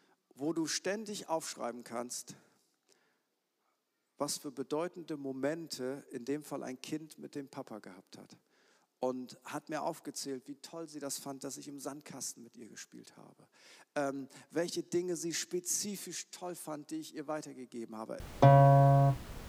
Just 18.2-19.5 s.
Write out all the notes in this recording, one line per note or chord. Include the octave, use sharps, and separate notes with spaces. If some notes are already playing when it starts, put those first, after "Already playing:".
C#3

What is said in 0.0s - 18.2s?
wo du ständig aufschreiben kannst, was für bedeutende Momente in dem Fall ein Kind mit dem Papa gehabt hat und hat mir aufgezählt, wie toll sie das fand, dass ich im Sandkasten mit ihr gespielt habe. Ähm, welche Dinge sie spezifisch toll fand, die ich ihr weitergegeben habe.